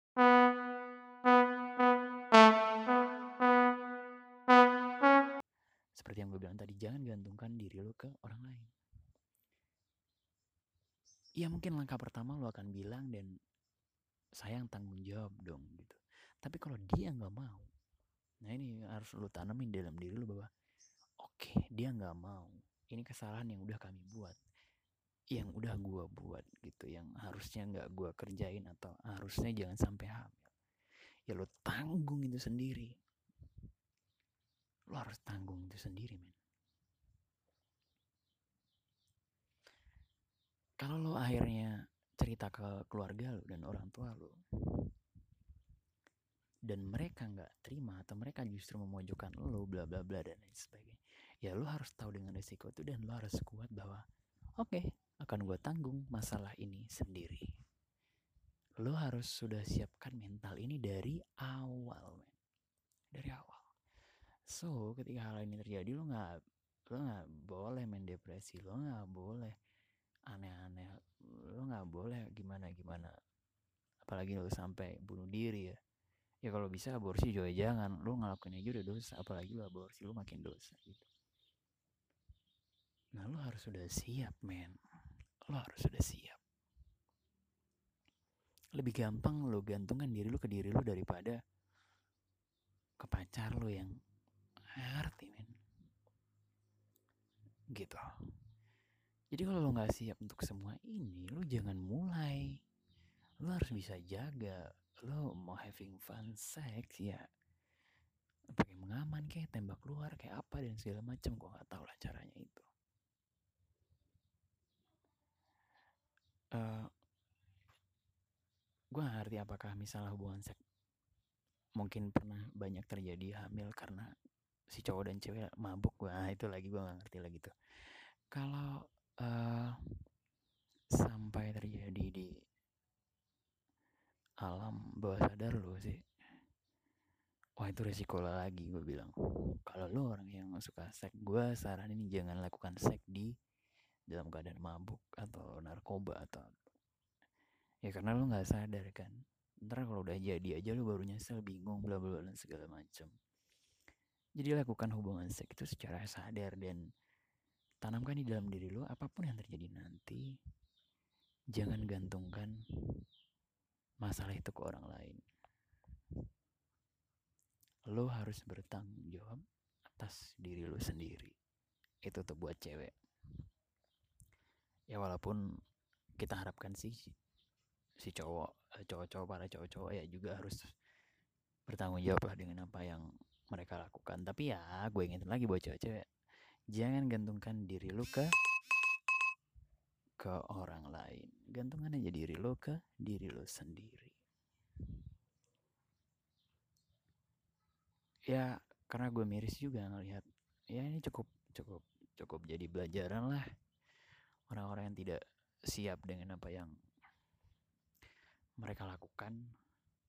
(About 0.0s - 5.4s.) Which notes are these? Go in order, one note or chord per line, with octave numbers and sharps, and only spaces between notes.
B3
B3
B3
A3
B3
B3
B3
C#4